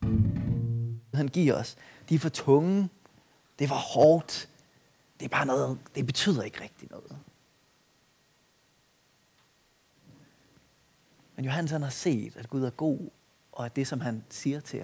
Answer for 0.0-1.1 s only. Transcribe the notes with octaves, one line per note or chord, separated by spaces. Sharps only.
A2
G2
D3
A2
A#2